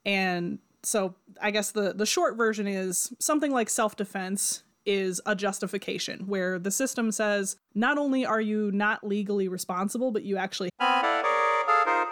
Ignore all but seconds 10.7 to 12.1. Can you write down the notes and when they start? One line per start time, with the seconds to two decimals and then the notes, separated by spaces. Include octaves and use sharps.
10.80 B3 C4 G#5 B5 F6
11.03 E4 A4 D5 F5 F#5
11.23 G#4 A#4 C#5 D5
11.67 G#4 A4 F5
11.86 D#4 F4 G#4 A#4 C5